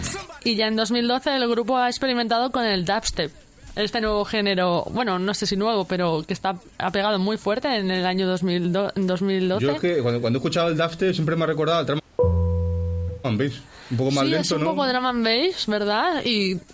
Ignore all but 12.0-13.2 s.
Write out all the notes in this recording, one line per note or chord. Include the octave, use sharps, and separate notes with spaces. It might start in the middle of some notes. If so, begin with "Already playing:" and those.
F2 B4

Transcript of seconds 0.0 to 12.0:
Y ya en 2012 el grupo ha experimentado con el dubstep. Este nuevo género, bueno, no sé si nuevo, pero que está ha pegado muy fuerte en el año 2002 en 2012. Yo es que cuando, cuando he escuchado el Dafte siempre me ha recordado al drum